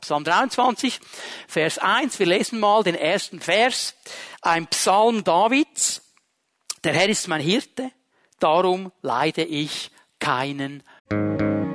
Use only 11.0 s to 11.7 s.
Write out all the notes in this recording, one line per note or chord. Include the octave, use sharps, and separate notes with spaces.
G#2 D#3 F#3 C#4
G#2